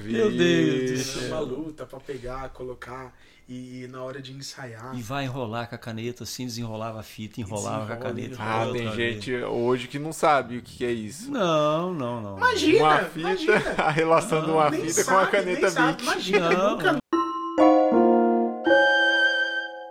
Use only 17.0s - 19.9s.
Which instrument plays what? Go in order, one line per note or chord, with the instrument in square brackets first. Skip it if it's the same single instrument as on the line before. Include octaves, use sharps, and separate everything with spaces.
[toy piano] E4 [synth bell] C6 [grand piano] E6
[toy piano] D#4 [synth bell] C5 D#5 F#5 [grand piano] F5 B5 C#6
[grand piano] A#3 F4
[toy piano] E4 C#5 [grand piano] G#5 [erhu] G6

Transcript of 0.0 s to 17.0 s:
Vi. Meu Deus do uma luta pra pegar, colocar e, na hora de ensaiar. E vai enrolar com a caneta, assim, desenrolava a fita, enrolava com a caneta. Ah, tem vez. gente hoje que não sabe o que é isso. Não, não, não. Imagina, uma fita, imagina. a relação de uma fita com sabe, a caneta nem sabe. Bic. Imagina, Não, nunca, não.